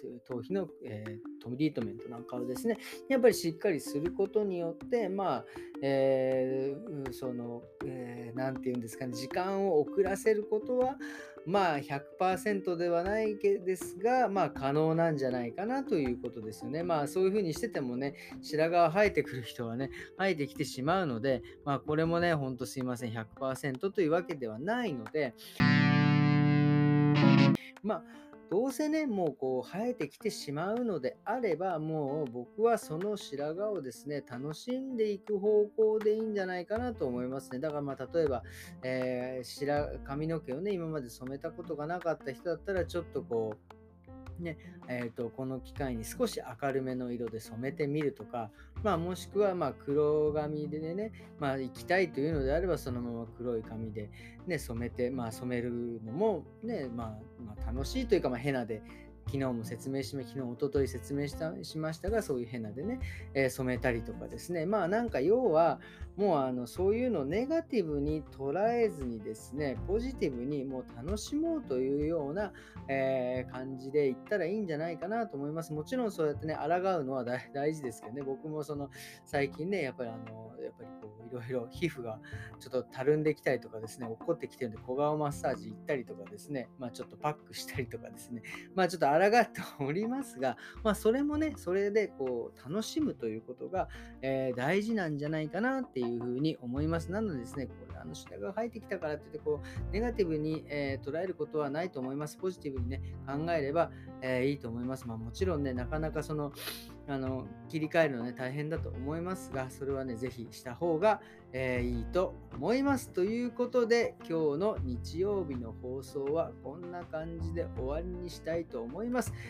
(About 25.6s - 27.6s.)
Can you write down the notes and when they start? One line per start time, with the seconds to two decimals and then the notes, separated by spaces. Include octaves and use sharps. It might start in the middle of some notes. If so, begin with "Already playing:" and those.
Already playing: A#2 D3 F#3 B3
27.16 D3
27.22 C#3 E3 G#3 C4 E4
27.38 C#3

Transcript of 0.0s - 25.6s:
頭皮の、えー、トリートメントなんかをですね、やっぱりしっかりすることによって、まあ、えー、その、えー、て言うんですかね、時間を遅らせることは、まあ100%ではないですが、まあ可能なんじゃないかなということですよね。まあそういうふうにしててもね、白髪生えてくる人はね、生えてきてしまうので、まあこれもね、ほんとすいません、100%というわけではないので、